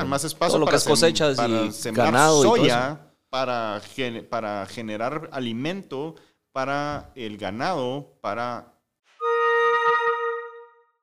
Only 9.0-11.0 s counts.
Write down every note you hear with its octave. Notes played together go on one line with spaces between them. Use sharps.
A#4 D#6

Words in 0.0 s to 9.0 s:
más espacio lo para que cosechas y sembrar ganado soya para para generar alimento para el ganado para